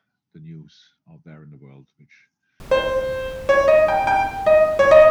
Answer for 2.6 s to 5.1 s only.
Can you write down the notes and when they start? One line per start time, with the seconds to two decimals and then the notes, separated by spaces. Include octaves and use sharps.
2.71 C5
3.49 C#5
3.68 D#5
3.88 G5
4.07 G5
4.46 D#5
4.79 C#5
4.91 D#5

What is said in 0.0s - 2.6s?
the news out there in the world, which